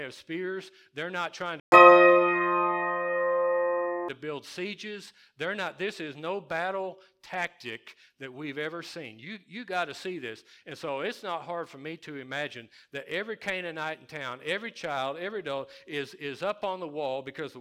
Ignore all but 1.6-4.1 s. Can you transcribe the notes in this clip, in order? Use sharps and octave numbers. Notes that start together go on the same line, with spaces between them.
F3 D#5 D#6